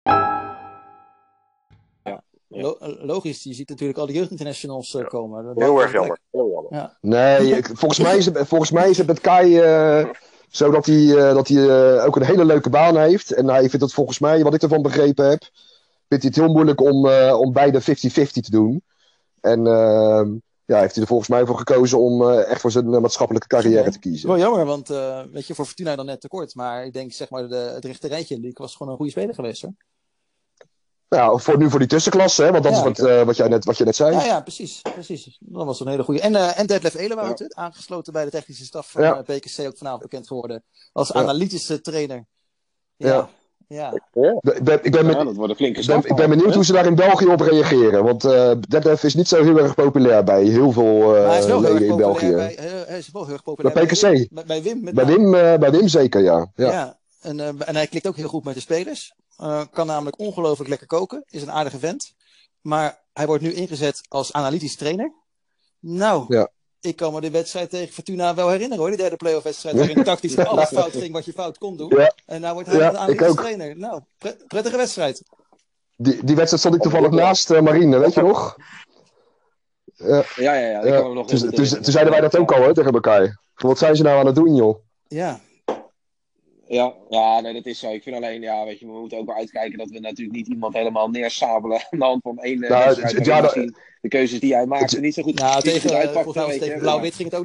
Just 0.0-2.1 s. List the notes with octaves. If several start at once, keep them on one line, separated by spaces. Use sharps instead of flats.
G5 G#5 E6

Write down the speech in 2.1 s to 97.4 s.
Ja. Ja. Lo- logisch, je ziet natuurlijk al de jeugdinternationals uh, komen. Dat Heel erg jammer. Heel jammer. Nee, volgens, mij is het, volgens mij is het met Kai eh, zo dat hij, eh, dat hij eh, ook een hele leuke baan heeft. En hij vindt het volgens mij, wat ik ervan begrepen heb, vindt hij het heel moeilijk om, eh, om beide 50-50 te doen. En eh, ja, heeft hij er volgens mij voor gekozen om eh, echt voor zijn eh, maatschappelijke carrière te kiezen. Wel jammer, want uh, weet je, voor Fortuna dan net tekort. Maar ik denk, zeg maar, de, het rechte rijtje, die was gewoon een goede speler geweest hoor. Nou, voor, nu voor die tussenklasse, hè, want dat Ja. is wat, wat, jij net, wat je net zei. Ja, ja, precies. precies. Dat was een hele goede. En, en Detlef Elewoud, ja. aangesloten bij de technische staf van PKC, ook vanavond bekend geworden. Als analytische trainer. Ja. Ja. Ik ben, ik ben, Ja, ben- dat wordt een flinke ik ben, stap. ik ben benieuwd hoe ze daar in België op reageren. Want eh Detlef is niet zo heel erg populair bij heel veel eh heel leden erg in België. bij, hij is wel heel erg Bij populair PKC. Wim. Bij, bij Wim. Met Bij. Wim, eh, bij Wim zeker, ja. Ja. ja. En, uh, en hij klikt ook heel goed met de spelers. Uh, kan namelijk ongelooflijk lekker koken. Is een aardige vent. Maar hij wordt nu ingezet als analytisch trainer. Nou, Ja. Ik kan me de wedstrijd tegen Fortuna wel herinneren hoor. Die derde playoff wedstrijd waarin tactisch alles fout ging wat je fout kon doen. Ja. En nou wordt hij Ja, ook. trainer. Nou, pre- prettige wedstrijd. Die, die wedstrijd stond ik toevallig naast eh, Marine, weet je nog? Ja, ja, ja. ik Ja, kan me nog toen, zeiden wij dat ook al hè, tegen elkaar. Wat zijn ze nou aan het doen, joh? Ja, Ja, ja, nee, dat is zo. Ik vind alleen, ja, weet je, we moeten ook wel uitkijken dat we natuurlijk niet iemand helemaal neersabelen aan de hand van één eh, Nou, het- ja, misschien de keuzes die hij maakt het- niet zo goed, nou niet tegen, goed Blauw-Wit ging het ook